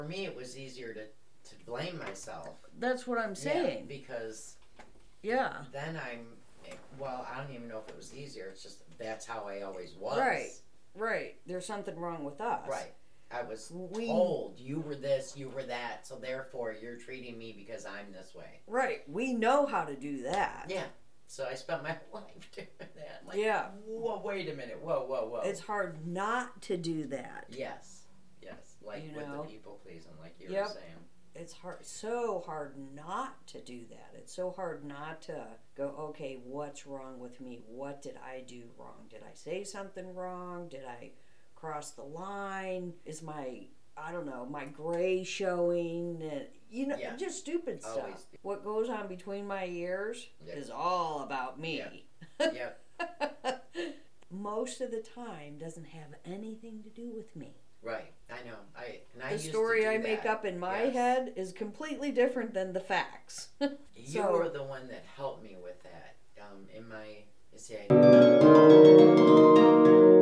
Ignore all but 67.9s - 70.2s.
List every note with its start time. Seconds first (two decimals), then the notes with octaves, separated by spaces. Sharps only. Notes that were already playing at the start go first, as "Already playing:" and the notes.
Already playing: B2 D3 G3
68.03 D6
68.13 C#4
68.22 C#6
68.41 D#3 C6
68.55 B5
68.69 F#3 C#6
68.85 C#6
68.98 A#3 C#6
69.17 C6
69.27 D#4
69.37 C6
69.56 A#3 A#5
69.85 F#3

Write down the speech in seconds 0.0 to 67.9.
me, it was easier to, to blame myself. That's what I'm Yeah, saying. because Yeah. then I'm well, I don't even know if it was easier. It's just that's how I always was. Right. Right. There's something wrong with us. Right. I was We- told you were this, you were that, so therefore you're treating me because I'm this way. Right. We know how to do that. Yeah. So I spent my life doing that. Like, Yeah. Whoa, wait a minute. Whoa, whoa, whoa. It's hard not to do that. yes. Yes. Like You with know? the people pleasing, like you Yep. were saying. It's hard so hard not to do that. It's so hard not to go, okay, what's wrong with me? What did I do wrong? Did I say something wrong? Did I cross the line? Is my I don't know, my gray showing and you know, Yeah. just stupid stuff. Always. What goes on between my ears Yep. is all about me. Yep. Most of the time doesn't have anything to do with me. Right. I know. I and I the used to story I make up in my Yes. head is completely different than the facts. You So- were the one that helped me with that. Um, in my, you see, I